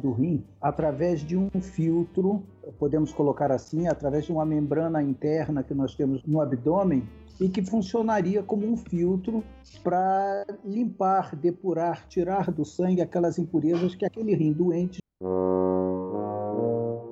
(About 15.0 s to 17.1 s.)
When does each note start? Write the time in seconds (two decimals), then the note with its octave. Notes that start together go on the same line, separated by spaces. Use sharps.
15.21 F#2
16.10 G#2
16.53 A#2